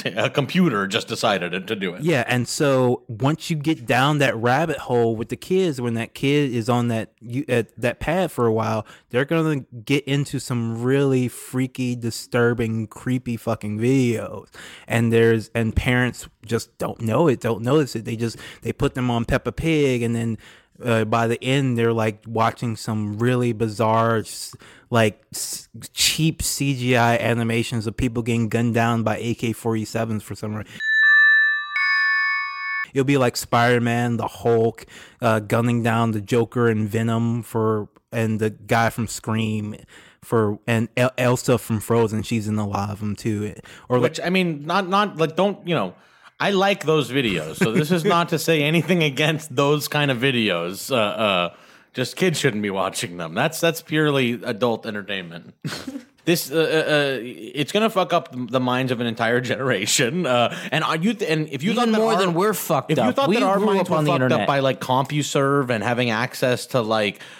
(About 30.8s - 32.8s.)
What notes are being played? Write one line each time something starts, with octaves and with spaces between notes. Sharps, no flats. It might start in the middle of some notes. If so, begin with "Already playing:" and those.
Already playing: A6
D6 G6
C#6 F#6 C#7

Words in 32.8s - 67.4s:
it'll be like spider-man the hulk uh, gunning down the joker and venom for and the guy from scream for and El- elsa from frozen she's in a lot of them too or like Which I mean, not not like don't you know. I like those videos, so this is not to say anything against those kind of videos. Uh, uh, just kids shouldn't be watching them. That's that's purely adult entertainment. this uh, uh, uh, it's gonna fuck up the minds of an entire generation. Uh, and are you th- and if you Even thought that more our- than we're fucked if you up. thought We that our grew minds up were on the fucked up internet. by like CompuServe and having access to like